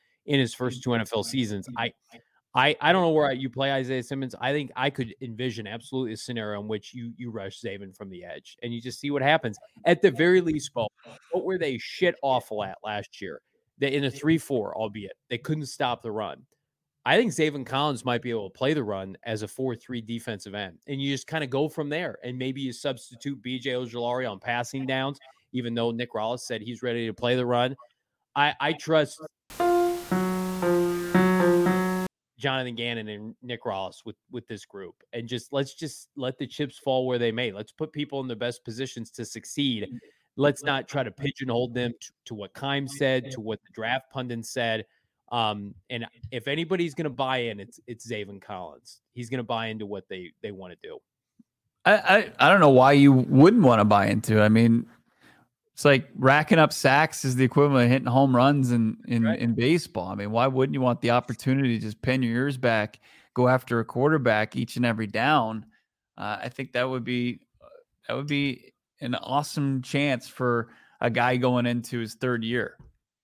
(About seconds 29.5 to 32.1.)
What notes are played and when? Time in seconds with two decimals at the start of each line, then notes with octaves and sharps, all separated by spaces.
29.60 F4
30.12 F#3
30.62 F3
31.15 F#3
31.40 F3
31.66 F#3